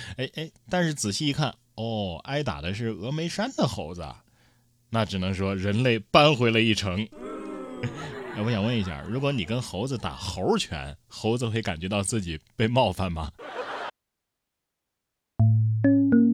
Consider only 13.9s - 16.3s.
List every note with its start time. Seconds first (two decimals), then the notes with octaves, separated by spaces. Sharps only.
15.40 A2
15.84 C#4
16.12 A#3